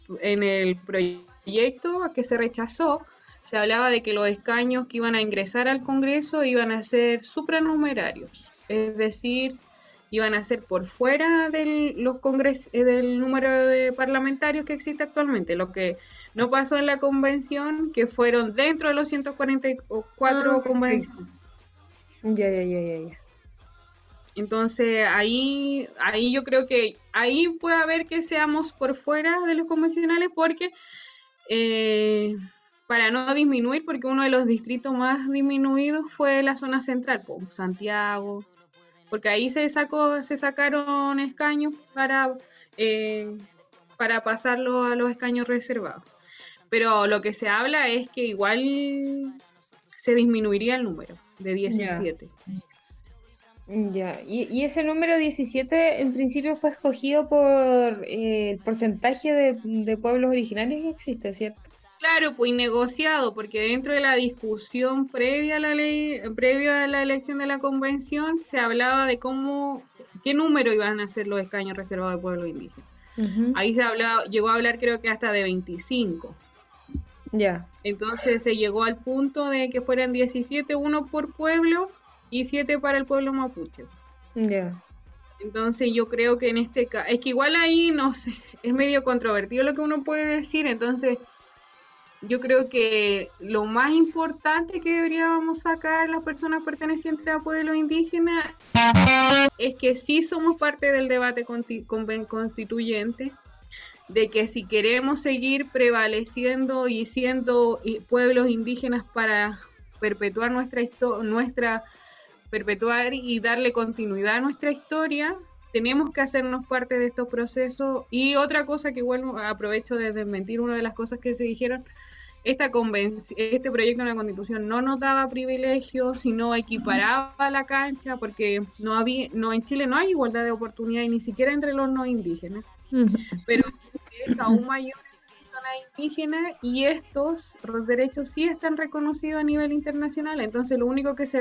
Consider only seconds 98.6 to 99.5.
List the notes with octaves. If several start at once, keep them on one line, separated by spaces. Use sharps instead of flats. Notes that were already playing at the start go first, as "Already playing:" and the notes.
A#3
F#2
C4
C#4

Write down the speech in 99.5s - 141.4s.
es que sí somos parte del debate constituyente, de que si queremos seguir prevaleciendo y siendo pueblos indígenas para perpetuar nuestra nuestra perpetuar y darle continuidad a nuestra historia, tenemos que hacernos parte de estos procesos. Y otra cosa que igual aprovecho de desmentir una de las cosas que se dijeron, esta este proyecto de la constitución no nos daba privilegios, sino equiparaba la cancha, porque no había, no en Chile no hay igualdad de oportunidades ni siquiera entre los no indígenas, pero es aún mayor indígenas y estos derechos sí están reconocidos a nivel internacional, entonces lo único que se